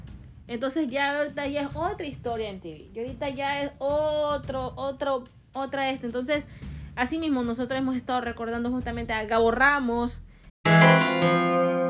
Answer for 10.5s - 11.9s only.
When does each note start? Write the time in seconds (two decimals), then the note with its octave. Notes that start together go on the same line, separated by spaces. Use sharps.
10.65 E3 G#3 E5
10.81 C4 F#4 B4 C6
11.01 F4
11.22 F3